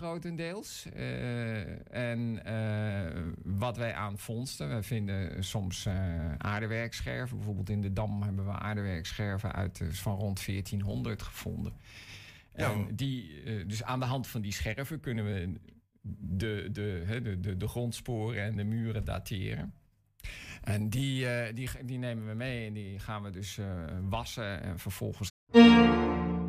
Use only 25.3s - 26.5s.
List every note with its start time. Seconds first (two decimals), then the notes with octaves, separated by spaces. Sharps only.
25.55 D#2 D3 F3 A#3 A#4